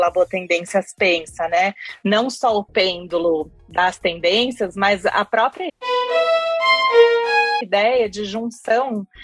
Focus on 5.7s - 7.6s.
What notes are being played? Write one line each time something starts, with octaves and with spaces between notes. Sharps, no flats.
B4
E5
C6
A#4
G#5